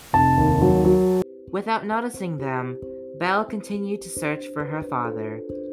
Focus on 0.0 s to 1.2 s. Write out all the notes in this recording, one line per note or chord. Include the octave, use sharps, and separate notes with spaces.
F1 A5
D#2
F#3
F#3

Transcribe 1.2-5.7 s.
Without noticing them, Belle continued to search for her father.